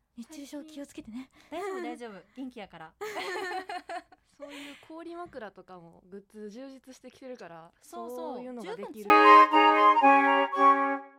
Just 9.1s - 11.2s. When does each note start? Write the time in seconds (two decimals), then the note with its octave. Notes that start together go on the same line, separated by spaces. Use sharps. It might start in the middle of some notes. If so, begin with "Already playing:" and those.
Already playing: D#4 G#4 C#5
9.24 C6
9.50 D#4 G#4 C#5 A#5
9.75 C6
9.95 A#5
10.01 C#4 G4 C#5 G#5
10.26 A#5
10.52 C#4 G4 C#5 C#6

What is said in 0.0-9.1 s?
熱中症気をつけてね。大丈夫大丈夫。元気やからそういう氷枕とかもグッズ充実してきてるからそうそう。いうのが十分できる。